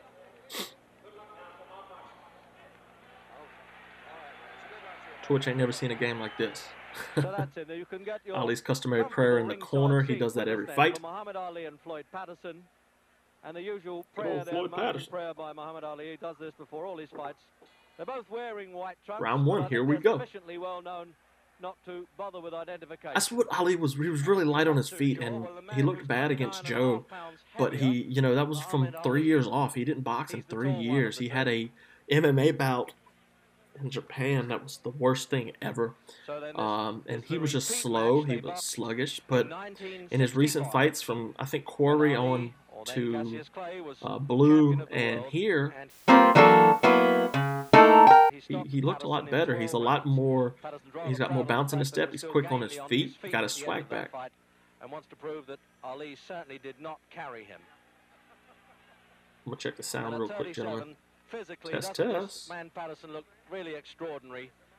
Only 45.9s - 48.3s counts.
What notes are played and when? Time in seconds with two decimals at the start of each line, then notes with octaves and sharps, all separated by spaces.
46.08 G3 A#3 C4 F4 B4
46.35 E3 F#3 A#3 D4 F#4 A4
46.83 F#3 A#3 B3 E4 B4
47.34 C#3
47.73 A3 A#3 D#4 E4 A4 A#4
48.07 A#4 G5